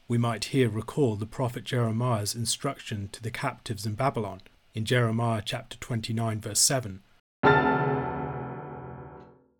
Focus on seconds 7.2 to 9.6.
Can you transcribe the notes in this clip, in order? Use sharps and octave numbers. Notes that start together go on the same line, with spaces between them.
F1 D2 G#4 A5 F6 A6